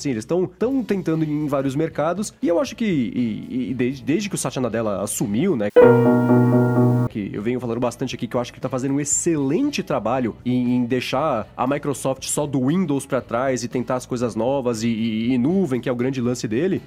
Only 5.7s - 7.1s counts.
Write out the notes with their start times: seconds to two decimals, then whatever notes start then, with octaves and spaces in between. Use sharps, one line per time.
5.76 B4
5.81 B2 A#4
6.05 B2
6.29 B2
6.52 B2
6.76 B2